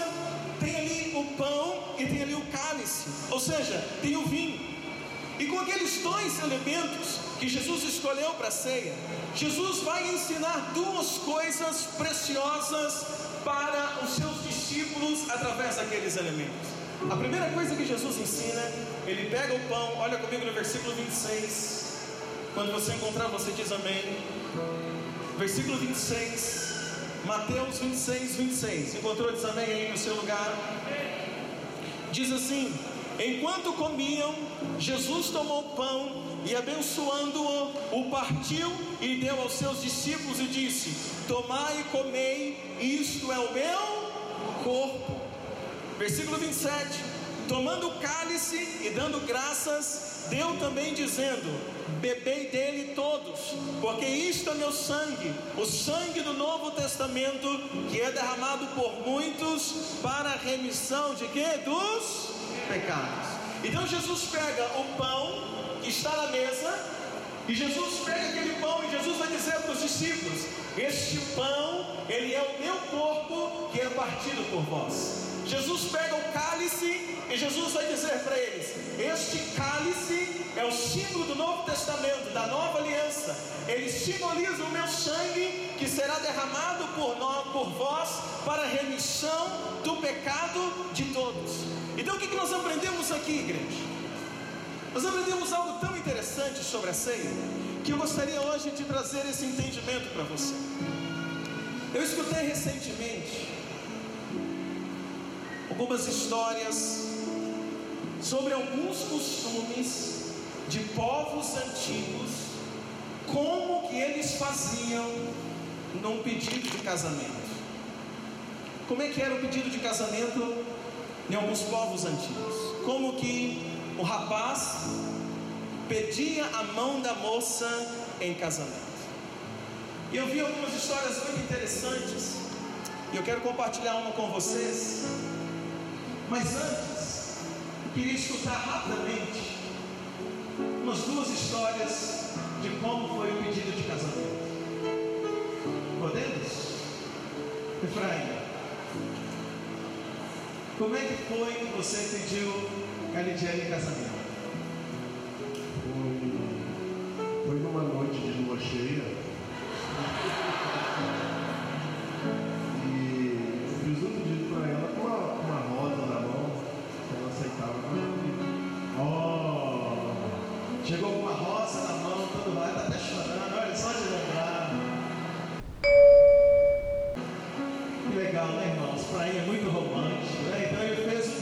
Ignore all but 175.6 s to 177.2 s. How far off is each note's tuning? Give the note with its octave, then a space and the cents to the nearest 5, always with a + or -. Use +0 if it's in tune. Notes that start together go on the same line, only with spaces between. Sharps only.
D5 -45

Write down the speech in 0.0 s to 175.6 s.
tem ali o pão e tem ali o cálice, ou seja, tem o vinho. E com aqueles dois elementos que Jesus escolheu para a ceia, Jesus vai ensinar duas coisas preciosas para os seus discípulos através daqueles elementos. A primeira coisa que Jesus ensina, ele pega o pão, olha comigo no versículo 26. Quando você encontrar, você diz amém. Versículo 26. Mateus 26, 26. Encontrou também aí no seu lugar? Diz assim: Enquanto comiam, Jesus tomou o pão e, abençoando-o, o partiu e deu aos seus discípulos e disse: Tomai e comei, isto é o meu corpo. Versículo 27 tomando o cálice e dando graças, deu também dizendo: Bebei dele todos, porque isto é meu sangue, o sangue do Novo Testamento, que é derramado por muitos para a remissão de quê? Dos pecados. Então Jesus pega o pão que está na mesa, e Jesus pega aquele pão e Jesus vai dizer para os discípulos: Este pão, ele é o meu corpo que é partido por vós. Jesus pega o cálice e Jesus vai dizer para eles: Este cálice é o símbolo do Novo Testamento, da nova aliança. Ele simboliza o meu sangue que será derramado por nós, por vós, para a remissão do pecado de todos. Então o que nós aprendemos aqui, igreja? Nós aprendemos algo tão interessante sobre a ceia que eu gostaria hoje de trazer esse entendimento para você. Eu escutei recentemente algumas histórias sobre alguns costumes de povos antigos, como que eles faziam num pedido de casamento. Como é que era o pedido de casamento em alguns povos antigos? Como que o rapaz pedia a mão da moça em casamento. E eu vi algumas histórias muito interessantes, e eu quero compartilhar uma com vocês. Mas antes, queria escutar rapidamente umas duas histórias de como foi o pedido de casamento. Podemos? Efraim, como é que foi que você pediu a Lidiane em casamento? Foi, foi numa noite de lua cheia. fiz um pedido para ela com uma, uma rosa na mão, ela aceitava Oh! Chegou com uma rosa na mão, todo mundo está até chorando, olha só de lembrar.